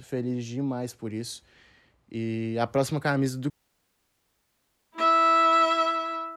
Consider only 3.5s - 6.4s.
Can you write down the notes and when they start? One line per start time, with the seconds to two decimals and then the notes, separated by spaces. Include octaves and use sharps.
4.95 E4 E5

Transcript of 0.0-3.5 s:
felizes demais por isso. E a próxima camisa do